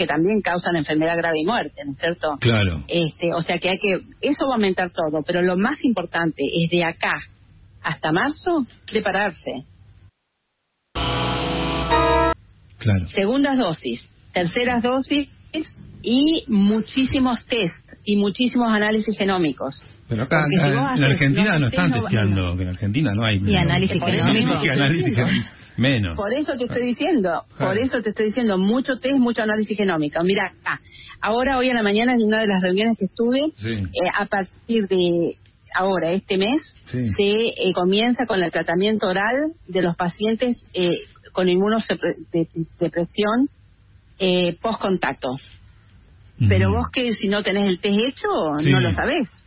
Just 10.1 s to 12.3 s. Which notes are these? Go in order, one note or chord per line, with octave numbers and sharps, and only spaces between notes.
B1 C#3 E3
C2 D#4 E4 A#4 D#6